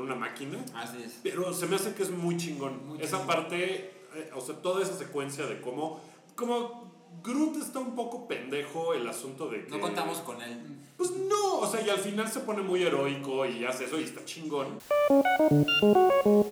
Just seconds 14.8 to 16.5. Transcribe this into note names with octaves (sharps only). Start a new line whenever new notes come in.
D5
C#4
F#5
D#4
D3
F6
G#3
F#4
C#5
G#3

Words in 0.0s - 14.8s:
una máquina. Así es. Pero se me hace que es muy chingón. Muy esa chingón. parte, eh, o sea, toda esa secuencia de cómo... Como Groot está un poco pendejo el asunto de que... No contamos con él. Pues no, o sea, y al final se pone muy heroico y hace eso y está chingón.